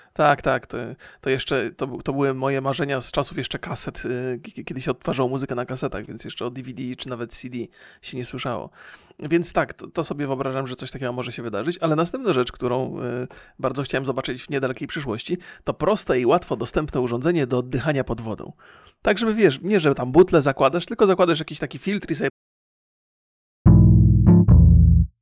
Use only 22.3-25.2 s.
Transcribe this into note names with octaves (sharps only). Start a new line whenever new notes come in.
B1 G#2 E3
G#2 F3
A#1 E2